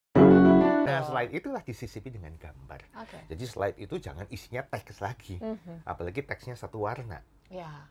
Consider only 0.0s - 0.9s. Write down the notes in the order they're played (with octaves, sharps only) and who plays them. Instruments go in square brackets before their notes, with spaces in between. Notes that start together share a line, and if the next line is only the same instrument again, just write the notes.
[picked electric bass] F#1 F#2 C#3 [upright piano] E4
[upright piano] F#4
E4
D4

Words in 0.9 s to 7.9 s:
Nah, slide itulah disisipi dengan gambar. Oke. Jadi slide itu jangan isinya teks lagi, Mhm. apalagi teksnya satu warna, Ya.